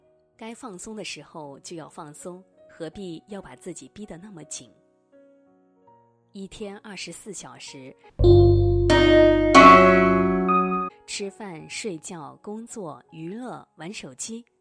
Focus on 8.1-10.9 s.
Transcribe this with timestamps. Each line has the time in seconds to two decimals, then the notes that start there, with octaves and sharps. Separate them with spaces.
8.19 G1 F4
8.90 D#4
9.54 F#3 C#4 E5
10.49 D#6